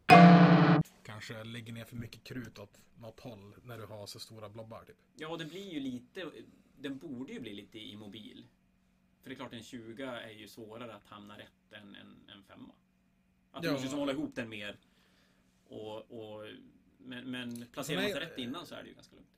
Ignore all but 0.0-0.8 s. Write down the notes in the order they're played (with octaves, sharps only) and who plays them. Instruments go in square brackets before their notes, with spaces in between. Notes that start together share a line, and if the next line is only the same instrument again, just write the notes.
[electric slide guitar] D3 E3 [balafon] F3 F#5 [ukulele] E4 B4 F5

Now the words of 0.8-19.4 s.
kanske lägger ner för mycket krut åt något håll när du har så stora blobbar. Typ. Ja, den blir ju lite... Den borde ju bli lite immobil. För det är klart, en 20 är ju svårare att hamna rätt än en, en femma. Att du Ja. måste hålla ihop den mer. Och, och, men, men placerar man sig rätt innan så är det ju ganska lugnt.